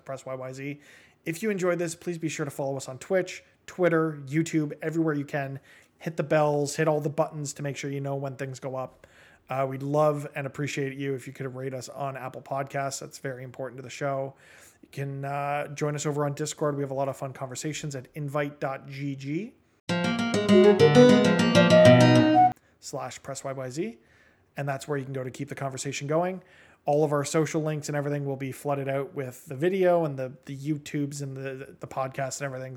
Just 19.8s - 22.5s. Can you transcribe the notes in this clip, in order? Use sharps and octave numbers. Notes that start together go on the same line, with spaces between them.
F3
A#3
A#3
G#3
G#3 F#4
F#3 G#4
D3 A#4
B3 B4
G#3
F3
A#3
F3 D5
F3 D#5
B2
D#4
F#2
F#5